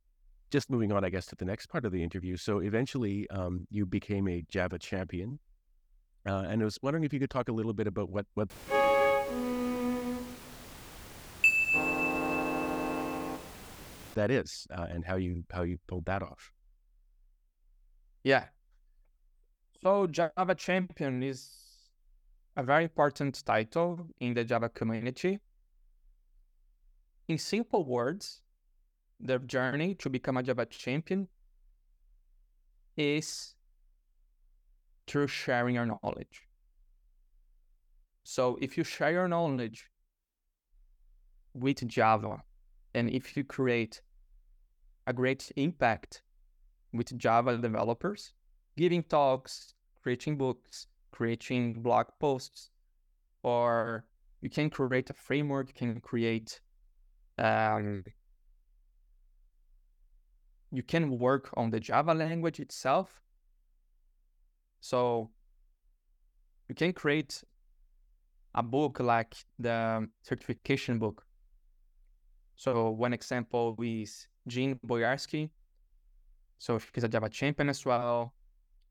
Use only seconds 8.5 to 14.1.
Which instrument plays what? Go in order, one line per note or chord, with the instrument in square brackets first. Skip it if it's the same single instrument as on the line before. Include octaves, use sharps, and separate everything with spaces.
[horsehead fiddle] G#4 C#5
B3
[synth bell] E7
[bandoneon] F2 D#3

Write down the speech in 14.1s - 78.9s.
that is uh, and how you how you pulled that off. Yeah. So Java Champion is a very important title in the Java community. In simple words, the journey to become a Java champion is through sharing your knowledge. So if you share your knowledge with Java and if you create a great impact with Java developers, giving talks, creating books, creating blog posts, or you can create a framework, you can create, um, you can work on the Java language itself. So you can create a book like the certification book. So one example is Jeanne Boyarsky. So he's a Java champion as well.